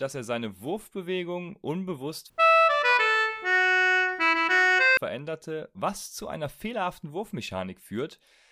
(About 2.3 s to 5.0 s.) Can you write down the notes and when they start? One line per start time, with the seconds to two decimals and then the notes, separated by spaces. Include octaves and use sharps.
2.39 E5
2.69 D5
2.84 B4
2.99 A4
3.45 F#4
4.20 E4
4.35 E4
4.49 F#4
4.80 C5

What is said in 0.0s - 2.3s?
dass er seine Wurfbewegung unbewusst